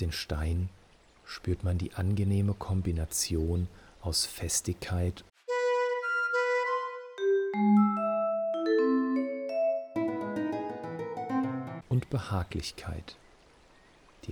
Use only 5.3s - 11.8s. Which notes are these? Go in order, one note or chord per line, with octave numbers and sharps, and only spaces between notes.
B4
F6
B4
C6
G4
G#3
E6
E5
E4
A4
C4
C#5
E5
E4
B3
G#3
D#4
G#4
B3
E3
A#4
F#5
C4
C3
E3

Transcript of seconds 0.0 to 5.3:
den Stein, spürt man die angenehme Kombination aus Festigkeit